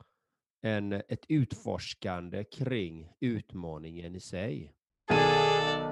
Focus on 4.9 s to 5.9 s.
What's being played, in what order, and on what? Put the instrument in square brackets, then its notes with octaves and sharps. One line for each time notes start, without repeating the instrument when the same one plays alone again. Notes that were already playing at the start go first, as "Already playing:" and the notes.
[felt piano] B1 D#3 D#7 [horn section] G#4 [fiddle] A4 D5